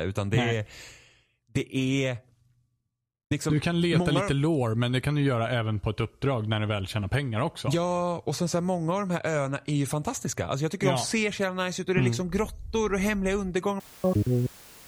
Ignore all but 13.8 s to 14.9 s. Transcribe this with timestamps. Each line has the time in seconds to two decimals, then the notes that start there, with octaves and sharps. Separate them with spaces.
14.04 F#3
14.15 G#2
14.26 B2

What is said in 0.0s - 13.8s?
Utan det Nej. är, det är liksom, Du kan leta många- lite lore, men det kan du göra även på ett uppdrag när du väl tjänar pengar också. Ja, och sen så här, många av de här öarna är ju fantastiska. Alltså jag tycker Ja. Mm. de ser så jävla nice ut och det är liksom grottor och hemliga undergångar.